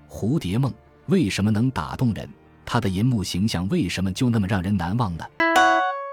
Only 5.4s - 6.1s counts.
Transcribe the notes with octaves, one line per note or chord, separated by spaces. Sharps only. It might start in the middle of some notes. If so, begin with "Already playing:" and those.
Already playing: E4
C#5 F#5